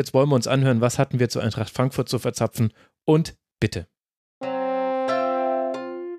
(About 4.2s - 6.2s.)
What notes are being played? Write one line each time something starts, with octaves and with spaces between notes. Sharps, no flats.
F#3 C4
F4 E5 G5
F4